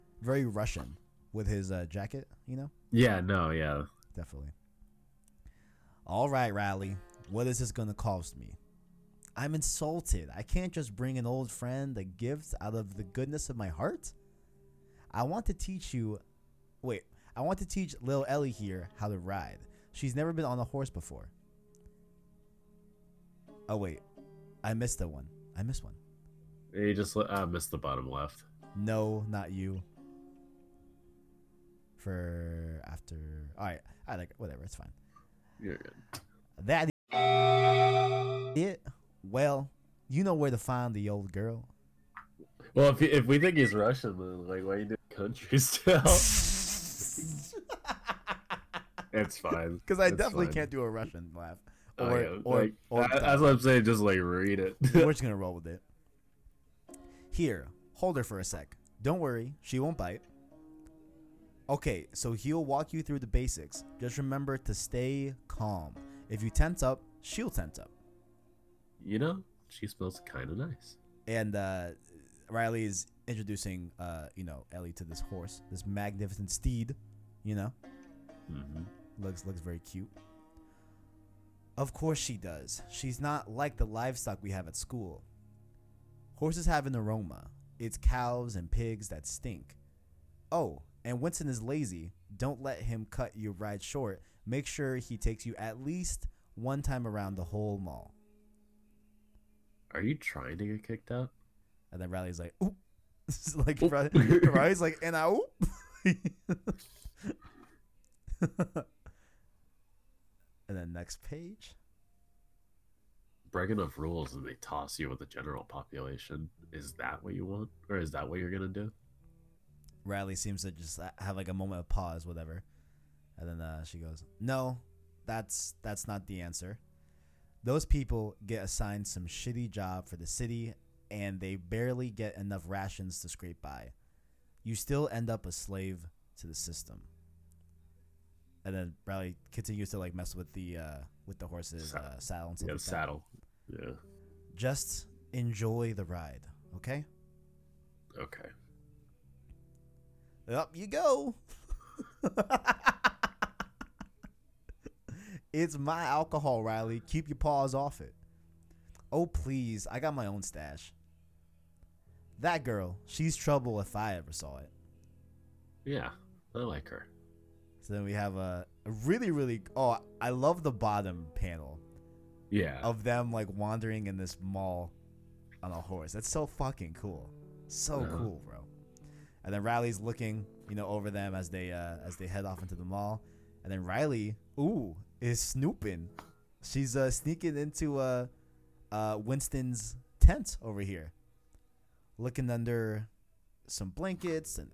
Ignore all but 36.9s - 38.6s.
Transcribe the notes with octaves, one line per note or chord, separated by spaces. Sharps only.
B2 A3 G4 E5 F#5 D6 D#6